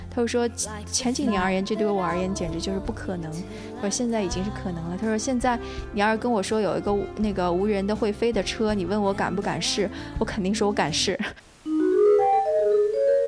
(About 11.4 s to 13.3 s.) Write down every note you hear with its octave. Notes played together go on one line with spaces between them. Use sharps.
D#4
F#4
G#4
B4
G5
A4
D#5
G#4
A4
C#5
A#4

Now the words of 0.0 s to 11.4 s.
他就说前几年而言，这对我而言简直就是不可能。他说现在已经是可能了。他说现在你要是跟我说有一个那个无人的会飞的车，你问我敢不敢试，我肯定说我敢试。